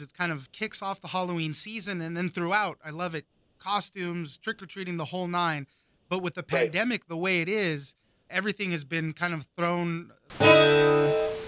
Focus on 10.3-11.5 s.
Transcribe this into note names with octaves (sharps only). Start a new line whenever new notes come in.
D3 C4 D#4 E4